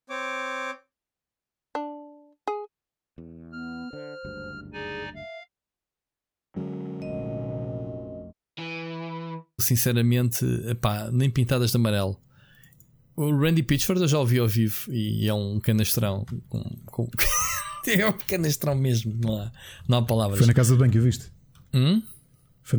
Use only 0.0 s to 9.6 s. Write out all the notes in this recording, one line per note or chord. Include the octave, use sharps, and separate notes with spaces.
C4 C#5 D6
D4
G#4
E2
B3 F6
D3 C5
F#1 D2 G2
D#4 G#4 D5 G#5
E5 F5
F#2 D3 F#3 G#3
F1 A#1 D#5
E3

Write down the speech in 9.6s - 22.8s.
sinceramente, epá, nem pintadas de amarelo. O Randy Pitchford eu já ouvi ao vivo e é um canastrão. Com, com... é um canastrão mesmo, não há, não há palavras. Foi na casa de banho que o viste? Hum? Foi